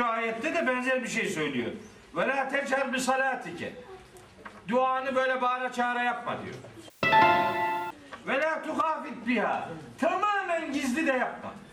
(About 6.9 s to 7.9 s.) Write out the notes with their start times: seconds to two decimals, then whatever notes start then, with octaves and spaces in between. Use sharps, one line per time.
7.03 E5
7.12 A5
7.22 F4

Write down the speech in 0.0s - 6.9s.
ayette de benzer bir şey söylüyor. Ve la tecer bi salatike. Duanı böyle bağıra çağıra yapma diyor.